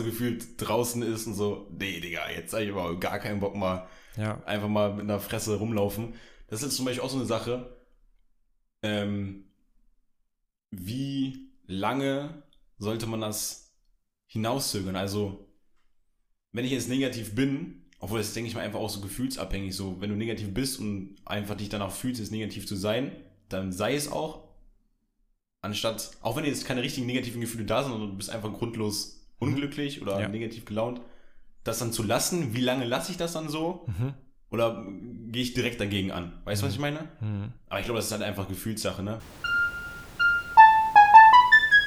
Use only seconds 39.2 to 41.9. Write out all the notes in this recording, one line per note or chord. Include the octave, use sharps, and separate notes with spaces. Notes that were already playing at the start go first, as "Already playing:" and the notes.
F6
F6
A5
G#5
A5
B5
A6
G#6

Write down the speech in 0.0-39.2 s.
so gefühlt draußen ist und so, nee, Digga, jetzt habe ich aber gar keinen Bock mal Ja, einfach mal mit einer Fresse rumlaufen. Das ist zum Beispiel auch so eine Sache, ähm, wie lange sollte man das hinauszögern? Also, wenn ich jetzt negativ bin, obwohl das ist, denke ich mal einfach auch so gefühlsabhängig, so, wenn du negativ bist und einfach dich danach fühlst, jetzt negativ zu sein, dann sei es auch, anstatt, auch wenn jetzt keine richtigen negativen Gefühle da sind, sondern du bist einfach grundlos unglücklich oder Ja. negativ gelaunt, das dann zu lassen, wie lange lasse ich das dann so? Mhm. Oder gehe ich direkt dagegen an? Weißt du, was ich meine? Mhm. Aber ich glaube, das ist halt einfach Gefühlssache, ne?